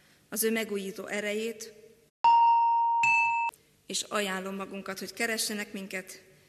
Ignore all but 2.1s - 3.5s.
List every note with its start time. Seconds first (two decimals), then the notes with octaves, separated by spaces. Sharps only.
2.24 A#5
3.03 E7